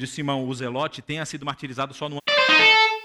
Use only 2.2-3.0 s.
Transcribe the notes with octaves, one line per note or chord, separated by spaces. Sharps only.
D5
C5
D#4
A4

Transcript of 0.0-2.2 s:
de Simão o Zelote, tenha sido martirizado só no